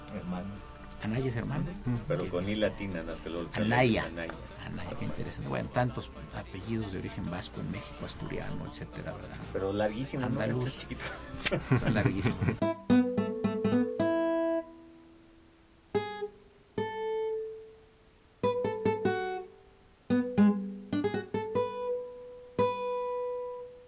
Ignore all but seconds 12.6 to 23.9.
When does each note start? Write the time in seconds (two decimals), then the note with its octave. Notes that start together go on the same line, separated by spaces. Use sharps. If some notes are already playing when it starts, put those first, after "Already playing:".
12.62 E4
12.90 B3
13.17 A3
13.44 A3
13.64 A3
13.72 B3
13.99 E4
15.95 G#4
16.78 A4
18.43 B4
18.64 A4
18.85 A4
19.05 F#4
20.10 B3
20.38 G#3
20.92 D4
21.04 G#4
21.14 F#4
21.34 A4
21.55 B4
22.59 B4